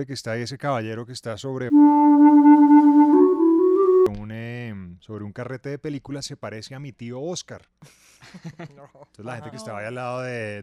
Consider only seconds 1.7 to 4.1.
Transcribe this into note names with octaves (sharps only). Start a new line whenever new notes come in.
D4
F#4
E4
F#4
G4
F#4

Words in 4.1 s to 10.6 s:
un, em, sobre un carrete de película, se parece a mi tío Oscar. Entonces la gente que estaba ahí al lado de,